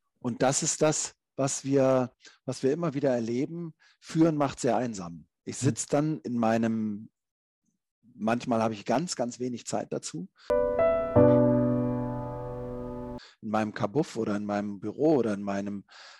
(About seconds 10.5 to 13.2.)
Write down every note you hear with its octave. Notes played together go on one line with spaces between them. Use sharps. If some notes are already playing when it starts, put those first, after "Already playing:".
Already playing: B3 B4 D5
E5
B2 B3 D4 D5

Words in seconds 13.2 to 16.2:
in meinem Kabuff oder in meinem Büro oder in meinem